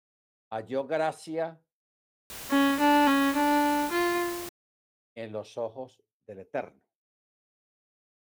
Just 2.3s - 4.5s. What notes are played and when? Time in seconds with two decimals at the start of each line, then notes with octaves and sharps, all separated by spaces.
2.50 C#4
2.79 D4
3.06 C#4
3.36 D4
3.91 F4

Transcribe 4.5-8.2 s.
en los ojos del Eterno.